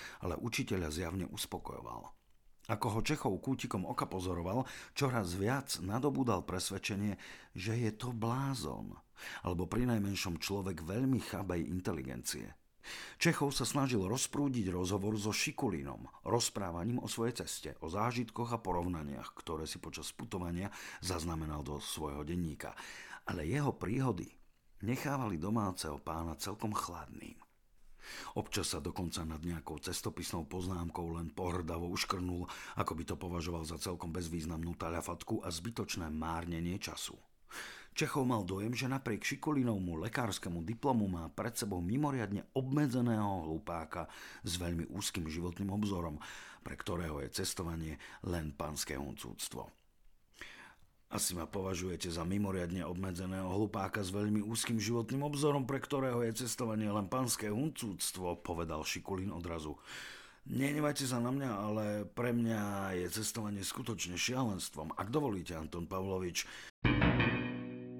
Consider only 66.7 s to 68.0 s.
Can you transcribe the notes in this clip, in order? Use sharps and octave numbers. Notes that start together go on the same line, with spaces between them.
G#1 G#2 B2 F#3 B3 D4
A#1 A#2
A2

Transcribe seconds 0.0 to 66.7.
ale učiteľa zjavne uspokojoval. Ako ho Čechov kútikom oka pozoroval, čoraz viac nadobúdal presvedčenie, že je to blázon, alebo pri najmenšom človek veľmi chabej inteligencie. Čechov sa snažil rozprúdiť rozhovor so Šikulínom, rozprávaním o svojej ceste, o zážitkoch a porovnaniach, ktoré si počas putovania zaznamenal do svojho denníka. Ale jeho príhody nechávali domáceho pána celkom chladným. Občas sa dokonca nad nejakou cestopisnou poznámkou len pohrdavo uškrnul, ako by to považoval za celkom bezvýznamnú taľafatku a zbytočné márnenie času. Čechov mal dojem, že napriek Šikolinovmu lekárskému diplomu má pred sebou mimoriadne obmedzeného hlupáka s veľmi úzkým životným obzorom, pre ktorého je cestovanie len pánske huncúctvo. Asi ma považujete za mimoriadne obmedzeného hlupáka s veľmi úzkým životným obzorom, pre ktorého je cestovanie len panské huncúctvo, povedal Šikulín odrazu. Nenevajte sa na mňa, ale pre mňa je cestovanie skutočne šialenstvom. Ak dovolíte, Anton Pavlovič,